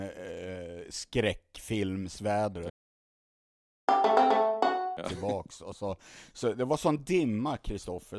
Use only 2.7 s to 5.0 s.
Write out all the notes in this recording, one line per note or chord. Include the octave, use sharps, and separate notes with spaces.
G4
A3
C4
A3
F#4